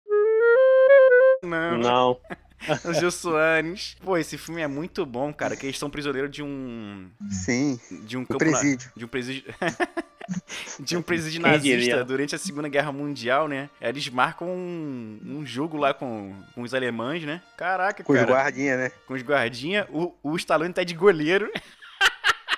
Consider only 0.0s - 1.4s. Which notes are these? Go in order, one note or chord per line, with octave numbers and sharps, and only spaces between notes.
G#4
A4
A#4
C5
C#5
C5
B4
C5